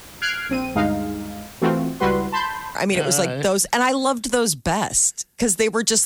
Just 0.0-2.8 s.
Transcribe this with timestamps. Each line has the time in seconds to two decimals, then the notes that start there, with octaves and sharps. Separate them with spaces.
0.22 F6 F#6 G#6 C7 D7
0.49 A#1 C4 D#7
0.75 D2 G2 G#3 D#4 F5
1.61 E3 A3 C4 F4 F#4
2.00 C#2 G3 E4 F#4 B4 C6
2.32 A5 B5 C6 G6